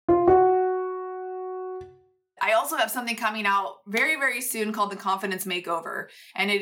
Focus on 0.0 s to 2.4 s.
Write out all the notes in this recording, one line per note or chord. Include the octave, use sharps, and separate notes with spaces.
F4
F#4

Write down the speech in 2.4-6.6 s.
I also have something coming out very very soon called the Confidence Makeover, and it